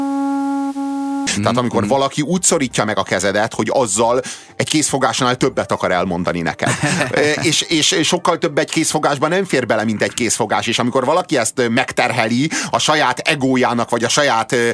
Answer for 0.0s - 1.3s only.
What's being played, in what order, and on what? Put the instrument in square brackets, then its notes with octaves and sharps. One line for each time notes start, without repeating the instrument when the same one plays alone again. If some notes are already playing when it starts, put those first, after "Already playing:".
Already playing: [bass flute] C#4
C#4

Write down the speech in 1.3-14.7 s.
Tehát amikor valaki úgy szorítja meg a kezedet, hogy azzal egy készfogásnál többet akar elmondani neked. És, és sokkal több egy készfogásban nem fér bele, mint egy készfogás, és amikor valaki ezt megterheli a saját egójának, vagy a saját